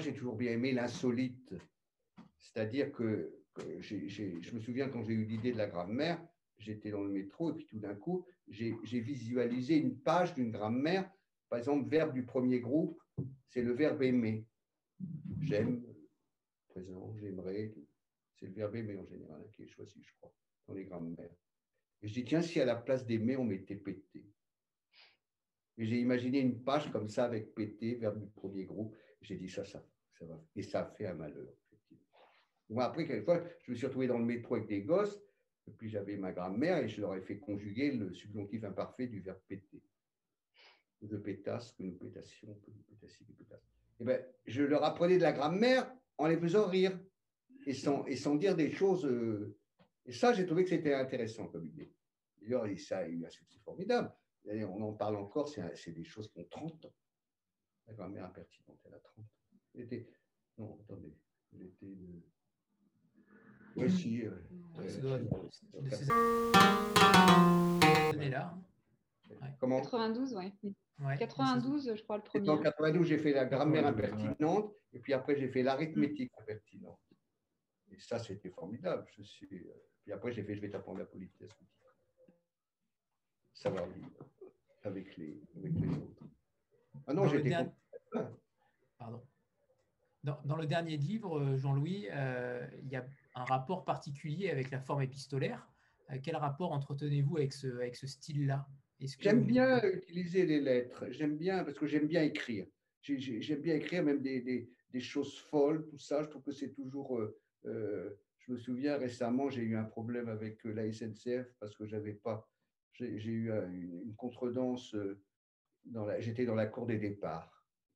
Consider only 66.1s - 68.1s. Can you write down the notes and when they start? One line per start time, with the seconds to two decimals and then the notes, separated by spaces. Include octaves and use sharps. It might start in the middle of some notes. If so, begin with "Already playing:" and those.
Already playing: A#3
66.54 G3
66.60 G#3
66.96 G3 G#3
67.14 F#3
67.28 F3
67.82 D#3
67.95 D#3